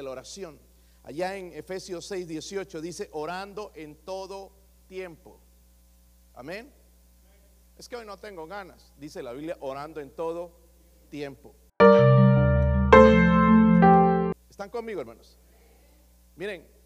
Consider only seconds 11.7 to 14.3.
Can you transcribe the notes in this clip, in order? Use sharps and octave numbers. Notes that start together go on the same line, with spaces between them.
G3 A#4 D5
C3
G3
D2
D2
G3
A3 A4 C5
F3
A3
A3
F3
G4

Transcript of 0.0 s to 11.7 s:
de la oración. Allá en Efesios 6, 18 dice, orando en todo tiempo. Amén. Es que hoy no tengo ganas, dice la Biblia, orando en todo tiempo.